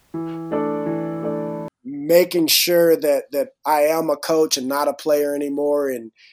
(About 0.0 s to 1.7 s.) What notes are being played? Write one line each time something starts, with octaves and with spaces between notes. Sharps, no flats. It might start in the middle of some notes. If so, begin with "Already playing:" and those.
E3
A3 D4 A4 D5
E3
A3 D4 A4 D5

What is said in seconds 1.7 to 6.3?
making sure that that I am a coach and not a player anymore and